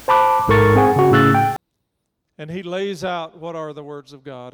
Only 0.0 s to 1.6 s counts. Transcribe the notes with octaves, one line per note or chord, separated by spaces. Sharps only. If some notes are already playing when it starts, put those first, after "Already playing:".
C5 A5 B5 D6 F#6
A1 G#2 A4 A#4 C#6 A6
C4 G#4 F#5 G#5
C#3 F#4
A2 C#3 E6 F#6 A6
G5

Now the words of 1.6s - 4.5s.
And he lays out what are the words of God.